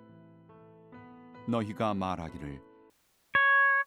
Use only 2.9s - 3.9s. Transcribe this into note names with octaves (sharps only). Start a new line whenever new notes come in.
C#5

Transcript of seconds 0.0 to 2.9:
너희가 말하기를